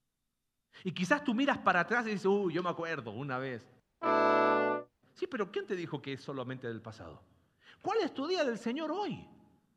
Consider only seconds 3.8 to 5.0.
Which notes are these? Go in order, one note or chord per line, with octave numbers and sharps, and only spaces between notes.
B2 A3 D4 E4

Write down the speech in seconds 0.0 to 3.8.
Y quizás tú miras para atrás y dices, uy, yo me acuerdo una vez.